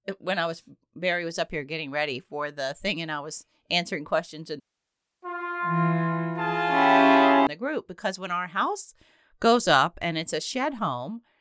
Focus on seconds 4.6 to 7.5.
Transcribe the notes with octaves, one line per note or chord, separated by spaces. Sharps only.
F4
E3
F4 G#4 A5
C#4 E4 G4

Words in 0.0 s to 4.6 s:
when i was barry was up here getting ready for the thing and i was answering questions in